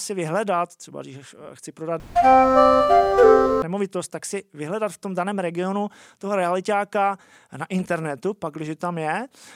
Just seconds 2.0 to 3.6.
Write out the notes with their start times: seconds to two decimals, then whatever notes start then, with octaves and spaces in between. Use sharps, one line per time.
2.16 F5
2.23 C4 G5
2.56 D5
2.90 G4 F5
3.18 B4
3.23 C4 A4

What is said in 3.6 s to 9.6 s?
nemovitost, tak si vyhledat v tom daném regionu toho realitáka na internetu, pak když tam je,